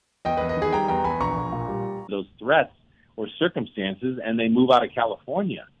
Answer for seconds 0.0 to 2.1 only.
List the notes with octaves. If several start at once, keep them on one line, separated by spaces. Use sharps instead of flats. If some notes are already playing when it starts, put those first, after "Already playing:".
E2 D#5 G5
B4 D#5
E2
B4 D#5
D#3
G#4 B4
G3 G5 A#5
E2 G5 A#5
E2 G#5 B5
A#1 A#5 C#6
A#1
A#2
G3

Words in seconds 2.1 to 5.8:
those threats." or circumstances, and they move out of California.